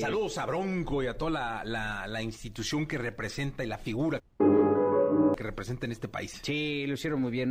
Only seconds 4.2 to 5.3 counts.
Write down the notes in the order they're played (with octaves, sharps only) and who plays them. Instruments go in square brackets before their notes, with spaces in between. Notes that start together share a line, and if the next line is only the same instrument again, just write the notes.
[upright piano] G2 D#3 G#4
G#4
B4
C#5
G2 D#3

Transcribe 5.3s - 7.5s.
que representa en este país. Sí, lo hicieron muy bien.